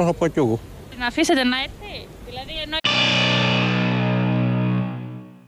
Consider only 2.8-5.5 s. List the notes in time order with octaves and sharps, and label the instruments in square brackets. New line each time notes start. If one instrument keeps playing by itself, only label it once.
[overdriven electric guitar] B1 D5